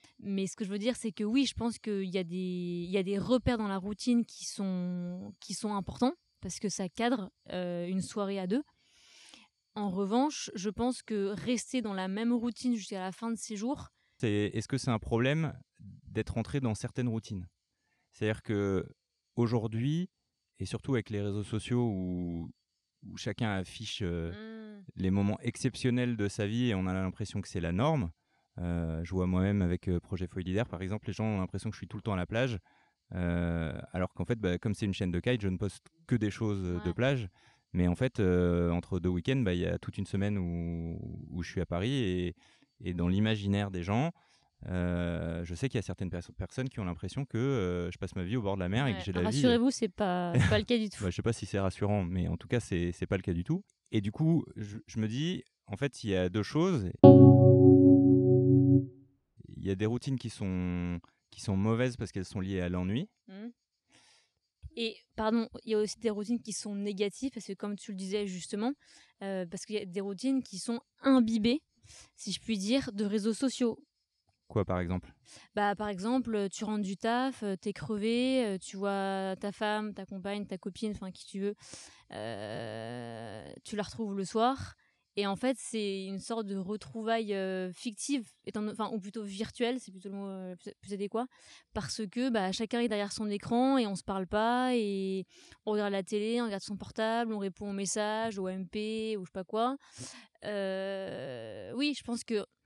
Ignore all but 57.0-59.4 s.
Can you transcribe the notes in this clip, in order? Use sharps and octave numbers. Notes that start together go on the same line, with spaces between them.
G#2 C3 C#4 F#4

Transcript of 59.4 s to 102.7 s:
Il y a des routines qui sont qui sont mauvaises parce qu'elles sont liées à l'ennui. Mhm. Et pardon, il y a aussi des routines qui sont négatives parce que comme tu le disais justement, euh, parce qu'il y a des routines qui sont imbibées, si je puis dire, de réseaux sociaux. Quoi, par exemple? Bah par exemple, tu rentres du taf, euh, t'es crevé, euh, tu vois ta femme, ta compagne, ta copine, enfin qui tu veux, euh, tu la retrouves le soir. Et en fait, c'est une sorte de retrouvaille euh, fictive, enfin, ou plutôt virtuelle, c'est plutôt le mot euh, plus, adéquat, parce que bah, chacun est derrière son écran et on se parle pas et on regarde la télé, on regarde son portable, on répond aux messages, au MP ou je sais pas quoi. Euh, oui, je pense que